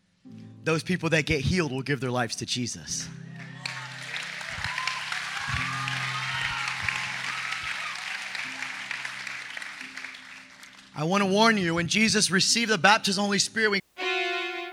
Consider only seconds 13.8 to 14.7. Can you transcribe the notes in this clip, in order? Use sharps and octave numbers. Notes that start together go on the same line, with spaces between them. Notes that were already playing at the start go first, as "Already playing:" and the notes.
F4 F#4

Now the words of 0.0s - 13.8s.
Those people that get healed will give their lives to Jesus. I want to warn you when Jesus received the baptism of the Holy Spirit, we